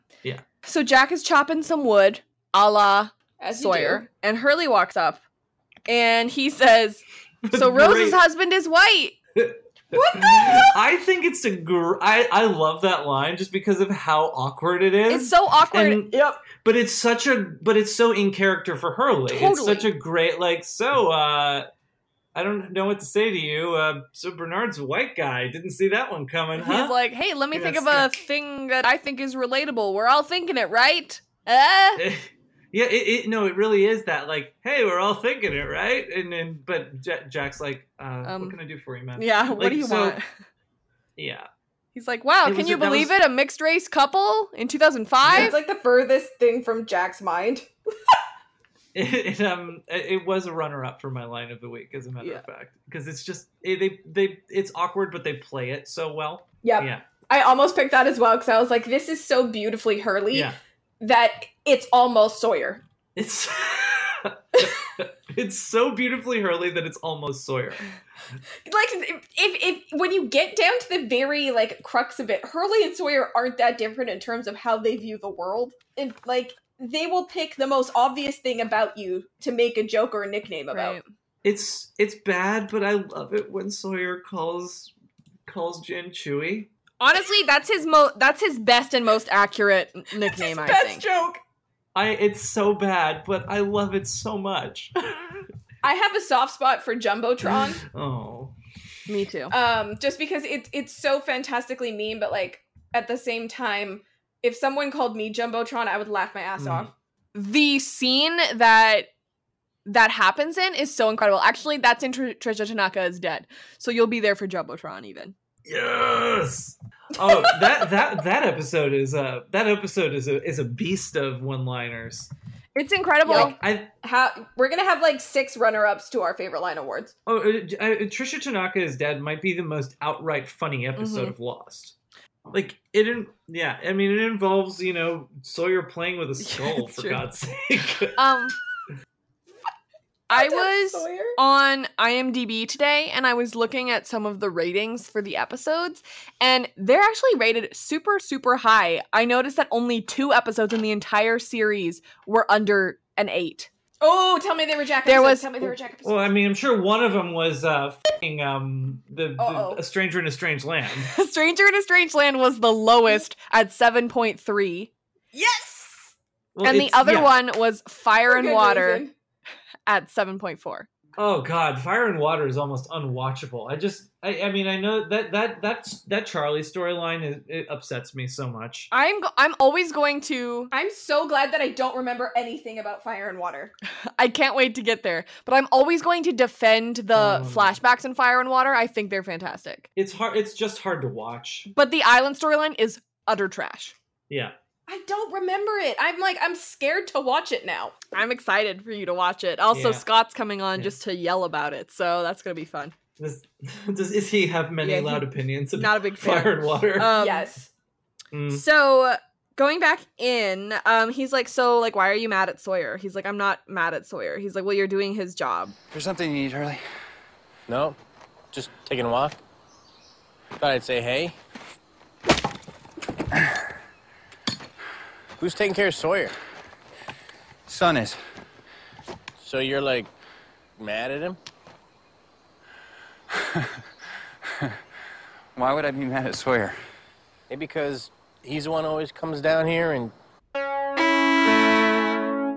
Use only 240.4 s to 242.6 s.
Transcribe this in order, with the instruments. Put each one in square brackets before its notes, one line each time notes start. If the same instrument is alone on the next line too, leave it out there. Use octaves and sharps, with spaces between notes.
[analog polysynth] C#4
[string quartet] E4
[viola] A3